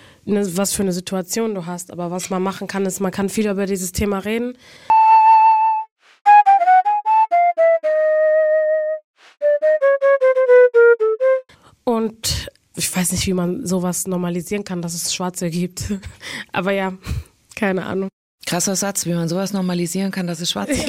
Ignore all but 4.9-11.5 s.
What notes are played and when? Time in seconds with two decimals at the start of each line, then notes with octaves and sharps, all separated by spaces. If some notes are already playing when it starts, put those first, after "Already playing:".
Already playing: A5
6.26 G#5
6.46 G5
6.59 F5
6.66 F#5
6.85 G#5
7.05 A5
7.31 F5
7.57 E5
7.83 D#5
9.42 D5
9.62 D#5
9.81 C#5
10.01 C#5
10.21 C5
10.35 C5
10.47 B4
10.74 A#4
11.00 A4
11.20 C5